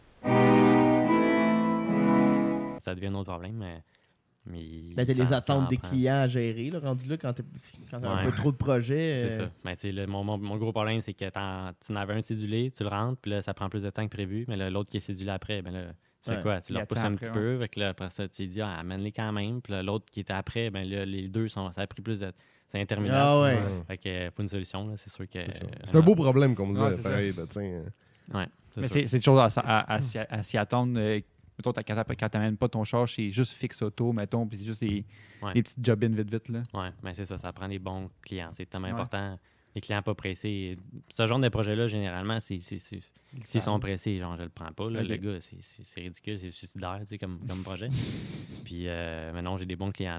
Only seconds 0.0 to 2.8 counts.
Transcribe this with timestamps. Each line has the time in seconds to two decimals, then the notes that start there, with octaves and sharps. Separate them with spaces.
0.25 B2 G#3 B3 D#4 G4
1.04 E3 A3 C4 E4
1.83 C#3 E3 G#3 B3 E4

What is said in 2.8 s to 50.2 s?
ça devient un autre problème. Mais, mais Ben, t'as les ça attentes en des clients à gérer, là, rendu là, quand t'as quand t'as un peu trop de projets. C'est euh, ça. Ben, là, mon, mon- mon gros problème, c'est que t'en- tu en avais un cédulé, tu le rentres, puis là, ça prend plus de temps que prévu. Mais l'autre qui est cédulé après, ben là, tu Ouais. fais quoi? Tu le repousses attend un après, petit peu. Fait que là, après ça, tu dis, ah, amène-les quand même. Puis l'autre qui était après, ben là, les deux, sont, ça a pris plus de. C'est interminable. Ah ouais. Ouais. Fait que faut une solution, là, c'est sûr que. C'est euh, C'est un beau problème, comme on Ouais, disait. c'est pareil, ben, tiens, Ouais, Mais sûr. c'est c'est des choses à, à- à s'y- à s'y attendre. euh, mettons, t'as- quand tu n'amènes pas ton charge, c'est juste fixe auto, mettons, puis c'est juste des, Ouais. des petites job-in vite, vite. Ouais, mais c'est ça, ça prend des bons clients. C'est tellement Ouais. important. Les clients pas pressés. Ce genre de projet-là, généralement, S'ils sont pressés, genre, je le prends pas. Là. Le gars, c'est- ridicule, c'est suicidaire, tu sais, comme, comme projet. Puis euh, maintenant, j'ai des bons clients.